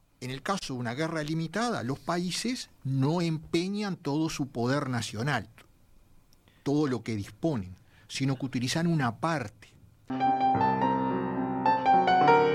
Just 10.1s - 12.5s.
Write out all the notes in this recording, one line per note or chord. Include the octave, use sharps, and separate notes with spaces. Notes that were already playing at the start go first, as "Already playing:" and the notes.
Already playing: C3
G5
C3
G5
C2
A5
C4 A#5
F#3
C3
C4 A5
G5
F#3
F#5
D3
A#4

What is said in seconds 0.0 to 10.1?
En el caso de una guerra limitada, los países no empeñan todo su poder nacional, todo lo que disponen, sino que utilizan una parte.